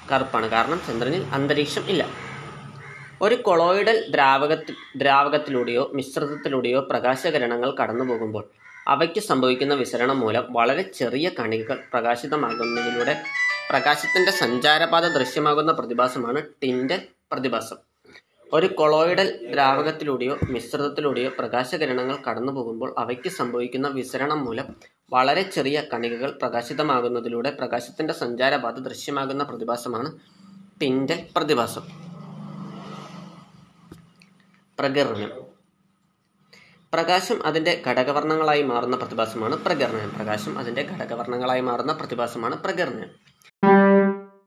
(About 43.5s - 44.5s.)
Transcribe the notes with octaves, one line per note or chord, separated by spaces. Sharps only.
G3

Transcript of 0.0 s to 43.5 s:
കറുപ്പാണ്. കാരണം ചന്ദ്രനിൽ അന്തരീക്ഷം ഇല്ല. ഒരു കൊളോയിഡൽ ദ്രാവകത്തിൽ ദ്രാവകത്തിലൂടെയോ മിശ്രിതത്തിലൂടെയോ പ്രകാശകിരണങ്ങൾ കടന്നു പോകുമ്പോൾ അവയ്ക്ക് സംഭവിക്കുന്ന വിസരണം മൂലം വളരെ ചെറിയ കണികകൾ പ്രകാശിതമാകുന്നതിലൂടെ പ്രകാശത്തിന്റെ സഞ്ചാരപാത ദൃശ്യമാകുന്ന പ്രതിഭാസമാണ് ടിൻഡൽ പ്രതിഭാസം. ഒരു കൊളോയിഡൽ ദ്രാവകത്തിലൂടെയോ മിശ്രിതത്തിലൂടെയോ പ്രകാശകിരണങ്ങൾ കടന്നു പോകുമ്പോൾ അവയ്ക്ക് സംഭവിക്കുന്ന വിസരണം മൂലം വളരെ ചെറിയ കണികകൾ പ്രകാശിതമാകുന്നതിലൂടെ പ്രകാശത്തിന്റെ സഞ്ചാരപാത ദൃശ്യമാകുന്ന പ്രതിഭാസമാണ് ടിൻഡൽ പ്രതിഭാസം. പ്രകീർണനം. പ്രകാശം അതിന്റെ ഘടകവർണങ്ങളായി മാറുന്ന പ്രതിഭാസമാണ് പ്രകീർണനം. പ്രകാശം അതിന്റെ ഘടകവർണങ്ങളായി മാറുന്ന പ്രതിഭാസമാണ് പ്രകീർണനം.